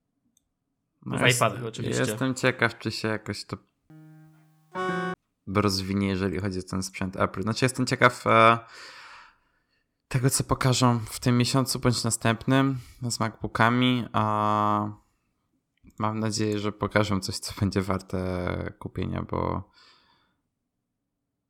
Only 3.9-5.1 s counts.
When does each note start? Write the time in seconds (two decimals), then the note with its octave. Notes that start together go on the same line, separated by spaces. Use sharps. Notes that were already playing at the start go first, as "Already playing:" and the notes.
Already playing: D#3
4.74 F#3 F#4
4.88 F3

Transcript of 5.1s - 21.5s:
rozwinie, jeżeli chodzi o ten sprzęt Apple. Znaczy jestem ciekaw e, tego, co pokażą w tym miesiącu bądź następnym z MacBookami. A mam nadzieję, że pokażą coś, co będzie warte kupienia, bo